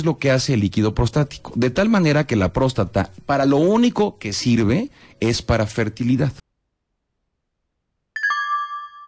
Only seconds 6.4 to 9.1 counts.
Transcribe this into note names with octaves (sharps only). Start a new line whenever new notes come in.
A6
G#6
D6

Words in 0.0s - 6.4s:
lo que hace el líquido prostático. De tal manera que la próstata, para lo único que sirve es para fertilidad,